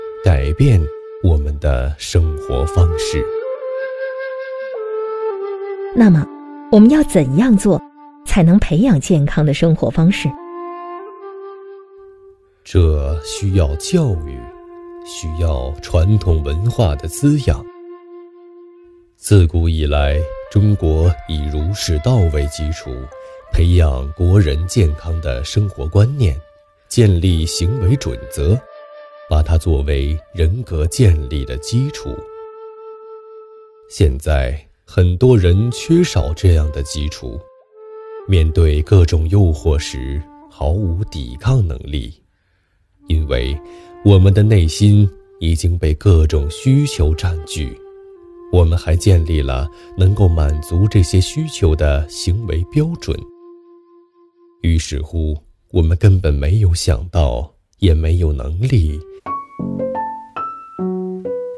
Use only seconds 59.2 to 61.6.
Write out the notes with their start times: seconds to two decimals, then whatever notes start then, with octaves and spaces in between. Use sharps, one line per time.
59.26 C#6
59.59 F#1
59.79 C5
59.95 A5
60.36 E6
60.79 F#3
61.25 B4